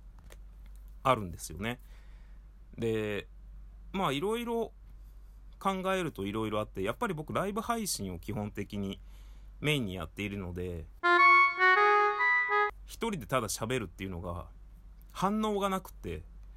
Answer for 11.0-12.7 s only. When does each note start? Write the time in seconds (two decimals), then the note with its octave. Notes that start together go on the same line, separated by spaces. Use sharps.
11.04 F4
11.19 C#6
11.60 F#4
11.77 G#4
12.19 B5
12.50 G#4